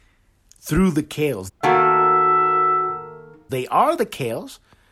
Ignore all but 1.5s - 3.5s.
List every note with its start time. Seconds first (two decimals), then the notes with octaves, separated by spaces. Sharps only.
1.63 D#3 A3 A#3 F#4 E5 F#5